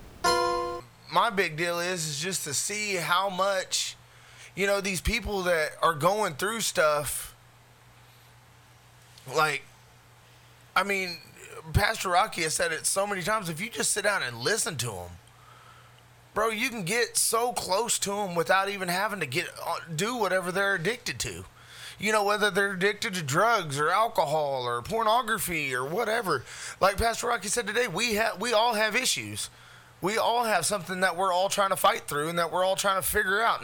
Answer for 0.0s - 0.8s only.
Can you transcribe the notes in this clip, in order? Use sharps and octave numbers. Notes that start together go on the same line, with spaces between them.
F4 B4 C6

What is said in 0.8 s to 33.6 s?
my big deal is is just to see how much you know these people that are going through stuff like i mean pastor rocky has said it so many times if you just sit down and listen to them bro you can get so close to them without even having to get uh, do whatever they're addicted to you know, whether they're addicted to drugs or alcohol or pornography or whatever. Like Pastor Rocky said today, we have we all have issues. We all have something that we're all trying to fight through and that we're all trying to figure out.